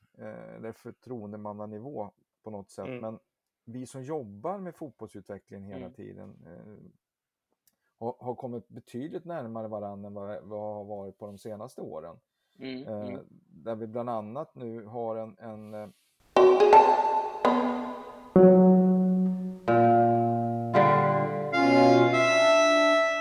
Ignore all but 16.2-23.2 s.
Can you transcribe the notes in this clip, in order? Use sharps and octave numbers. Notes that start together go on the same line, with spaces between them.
F#4
G#4
A5
B3
F#3
A#2
D3 G3 F4
B2 C#4 F4 F5
E5
D4